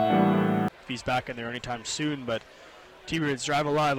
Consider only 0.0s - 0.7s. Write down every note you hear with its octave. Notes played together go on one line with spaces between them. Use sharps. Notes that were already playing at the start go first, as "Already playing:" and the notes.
Already playing: A2 E5 F#5
E3 G3 A#3 D4
A2